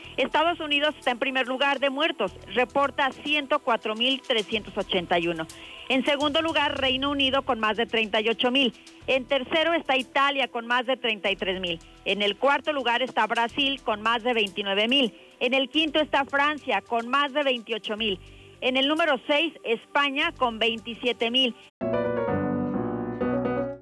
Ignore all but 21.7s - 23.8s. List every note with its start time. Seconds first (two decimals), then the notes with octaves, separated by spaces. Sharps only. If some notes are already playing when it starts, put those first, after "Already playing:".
21.81 B1 A#2 C#5 E5
21.93 B4 D5
22.04 B4 D5
22.16 A#4 C#5
22.27 G1 F#2 D3 B3 D4
22.74 B1 A#2
23.21 B1 B2 B3
23.33 C#4
23.45 B3
23.56 C#4